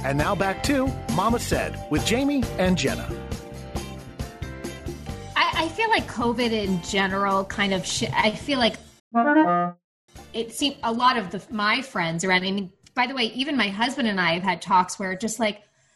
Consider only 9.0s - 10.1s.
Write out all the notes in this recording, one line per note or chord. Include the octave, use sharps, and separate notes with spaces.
A#3
D4
D#4
F3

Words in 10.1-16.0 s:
it seemed a lot of the, my friends around, I mean, by the way, even my husband and I have had talks where just like,